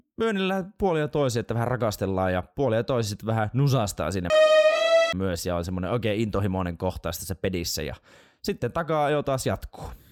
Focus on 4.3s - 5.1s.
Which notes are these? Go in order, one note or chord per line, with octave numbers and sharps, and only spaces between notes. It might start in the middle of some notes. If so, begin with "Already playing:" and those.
Already playing: D#5
E5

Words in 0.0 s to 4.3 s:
myönnellään puolia ja toisia, että vähän rakastellaan ja puolia ja toisia sitten vähän nusastaa siinä